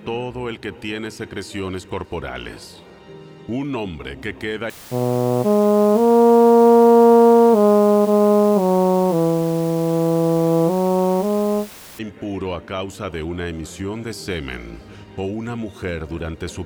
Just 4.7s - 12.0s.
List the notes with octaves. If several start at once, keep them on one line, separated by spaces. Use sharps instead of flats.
B2
G#3
A#3
G#3
G#3
F#3
E3
F#3
G#3